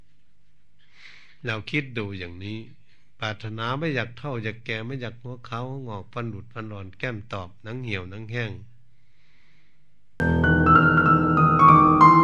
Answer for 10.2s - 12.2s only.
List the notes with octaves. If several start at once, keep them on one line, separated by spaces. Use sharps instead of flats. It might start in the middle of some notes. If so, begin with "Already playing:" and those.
Already playing: E1 G6
D#3 F#6
E6
E1 F6
F6
D#3 E6
D#3 D#6
C#6
D#3 D6
E3 C6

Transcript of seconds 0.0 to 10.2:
เราคิดดูอย่างนี้ปรารถนาไม่อยากเท่าอยากแก่ไม่อยากหัวเขางอกฟันหลุดฟันหลอนแก้มตอบนังเหี่ยวนังแห้ง